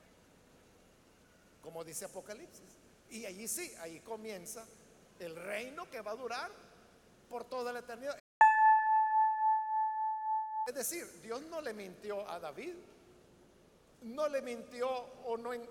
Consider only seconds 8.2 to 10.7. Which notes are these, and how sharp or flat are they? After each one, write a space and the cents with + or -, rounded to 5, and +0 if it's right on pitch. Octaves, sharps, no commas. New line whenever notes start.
A5 -15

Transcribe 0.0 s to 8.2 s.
Como dice Apocalipsis. Y allí sí, ahí comienza el reino que va a durar por toda la eternidad.